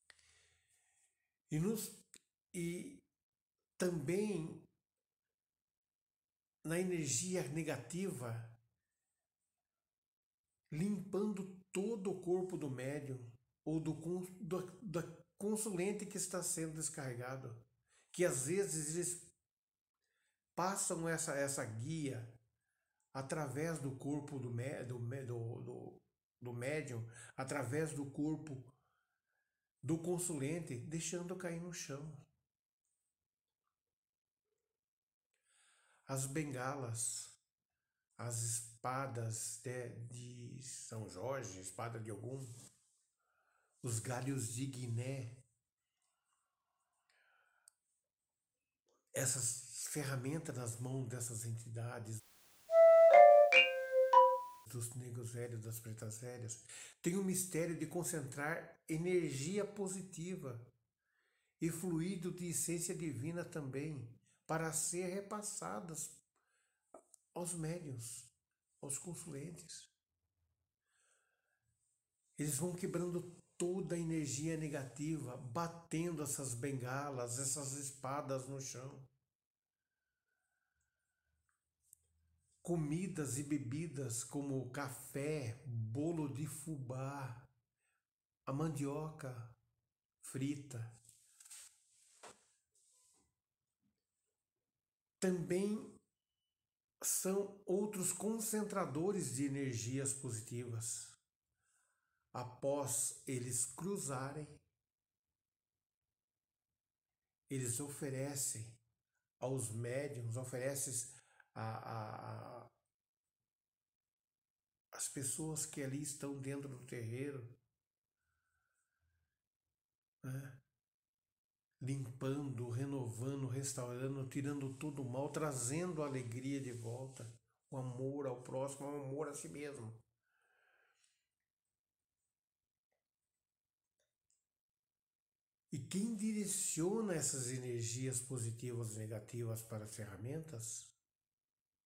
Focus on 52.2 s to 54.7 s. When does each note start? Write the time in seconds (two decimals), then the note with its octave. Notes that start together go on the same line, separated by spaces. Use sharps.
52.70 E5
53.11 C#5 D5 F5
53.52 C5 D7 D#7 F7
54.13 B5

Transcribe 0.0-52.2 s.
E, nos, e também na energia negativa, limpando todo o corpo do médium ou do, do, do consulente que está sendo descarregado, que às vezes eles passam essa, essa guia através do corpo do, do, do, do médium, através do corpo do consulente, deixando cair no chão. As bengalas, as espadas de, de São Jorge, espada de Ogum, os galhos de Guiné, essas ferramenta nas mãos dessas entidades,